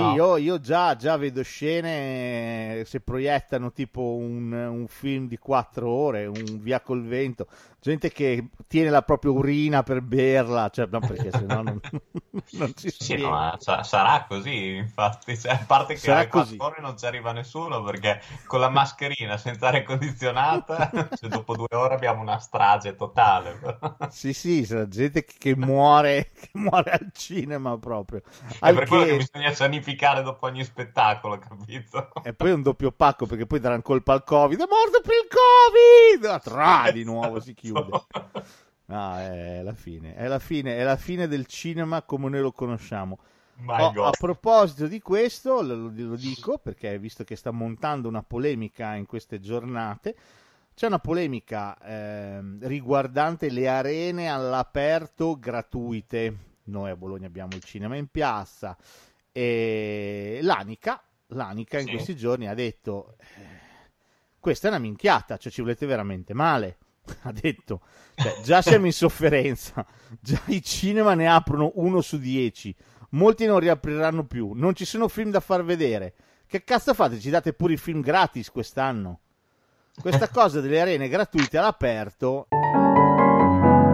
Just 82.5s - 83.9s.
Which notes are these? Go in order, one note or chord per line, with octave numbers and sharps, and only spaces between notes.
D3 A5
A#5
G3 A#3 C#4 G#5
A5
D3 B5
G3 A#3 C#4 C6
F#2 B5
C#3 E3 G#3 B3